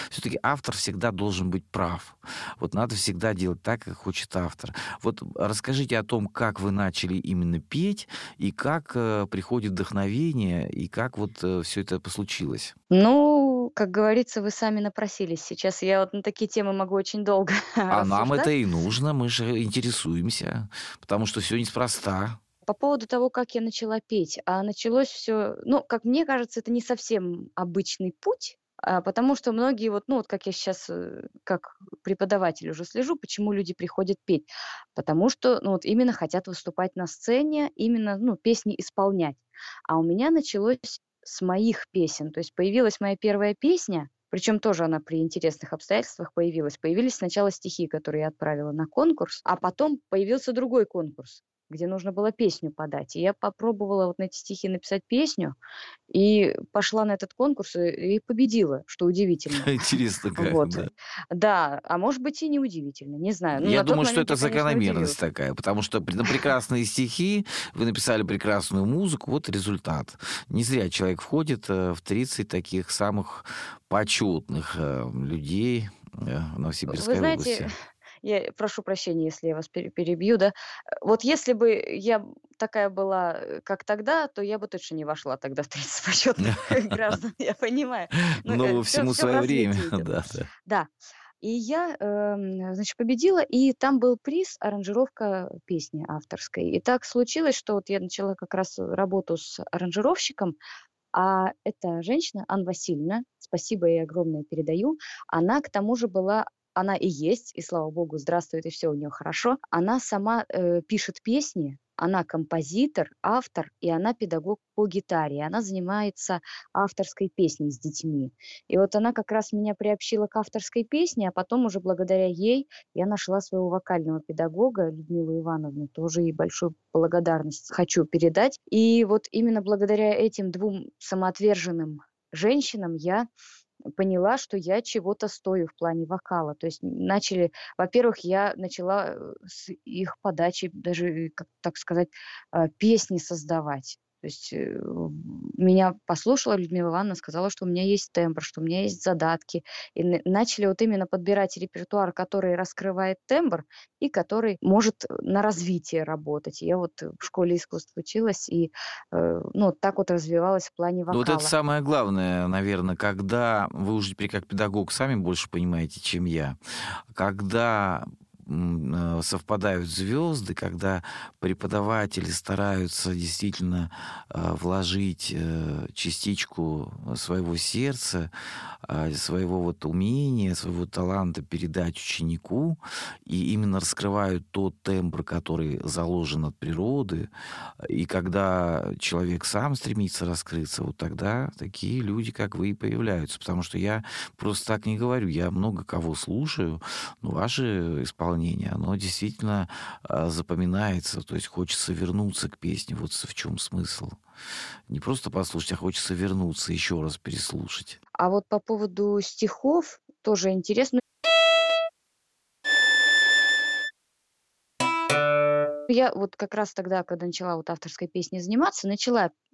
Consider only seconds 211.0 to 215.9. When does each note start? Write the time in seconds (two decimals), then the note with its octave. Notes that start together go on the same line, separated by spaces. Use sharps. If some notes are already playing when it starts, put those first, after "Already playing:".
211.24 E5
212.67 A6
214.80 E4
215.10 D3